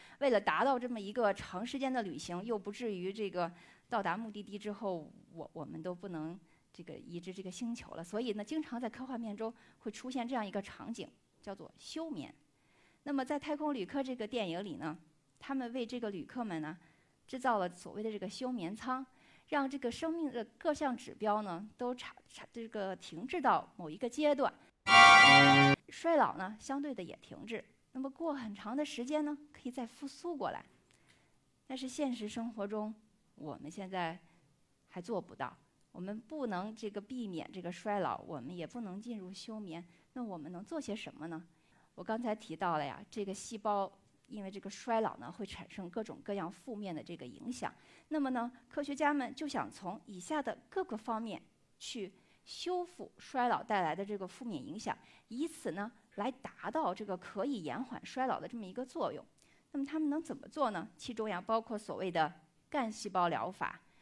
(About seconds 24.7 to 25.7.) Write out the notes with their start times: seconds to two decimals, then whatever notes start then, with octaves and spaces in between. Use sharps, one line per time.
24.89 F5 G5 B5 C#6 D6 F6
25.28 C#3 G5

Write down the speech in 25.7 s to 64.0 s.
衰老呢，相对的也停滞。那么过很长的时间呢，可以再复苏过来。但是现实生活中，我们现在还做不到。我们不能这个避免这个衰老，我们也不能进入休眠。那我们能做些什么呢？我刚才提到了呀，这个细胞因为这个衰老呢，会产生各种各样负面的这个影响。那么呢，科学家们就想从以下的各个方面去修复衰老带来的这个负面影响，以此呢来达到这个可以延缓衰老的这么一个作用。那么他们能怎么做呢？其中呀，包括所谓的干细胞疗法。